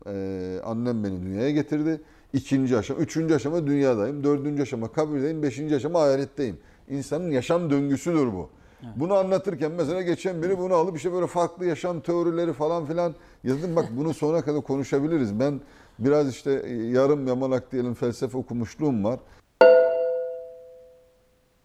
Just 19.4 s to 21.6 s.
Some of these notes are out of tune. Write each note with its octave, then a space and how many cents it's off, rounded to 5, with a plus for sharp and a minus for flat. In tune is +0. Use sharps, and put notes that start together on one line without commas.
B4 +40 E5 +0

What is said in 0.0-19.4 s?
E, annem beni dünyaya getirdi. İkinci aşama, üçüncü aşama dünyadayım. Dördüncü aşama kabirdeyim. Beşinci aşama ahiretteyim. İnsanın yaşam döngüsüdür bu. Bunu anlatırken mesela geçen biri bunu alıp işte böyle farklı yaşam teorileri falan filan yazdım. Bak bunu sonuna kadar konuşabiliriz. Ben Biraz işte yarım yamalak diyelim felsefe okumuşluğum var.